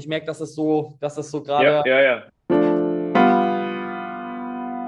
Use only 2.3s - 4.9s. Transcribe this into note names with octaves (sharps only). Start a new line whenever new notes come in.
F3 A3 D4
G3 B3 F4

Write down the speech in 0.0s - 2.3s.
Ich merke, dass es so, dass es so gerade ja, ja, ja.